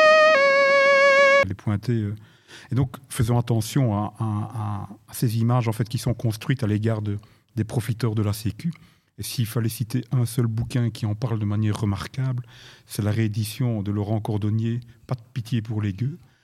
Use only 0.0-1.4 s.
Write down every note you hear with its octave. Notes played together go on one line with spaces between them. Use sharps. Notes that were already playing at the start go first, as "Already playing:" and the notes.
Already playing: D#5
C#5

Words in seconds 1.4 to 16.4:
allait pointer. Euh. Et donc, faisons attention à, ces images en fait qui sont construites à l'égard des profiteurs de la Sécu. Et s'il fallait citer un seul bouquin qui en parle de manière remarquable, c'est la réédition de Laurent Cordonnier, Pas de pitié pour les gueux,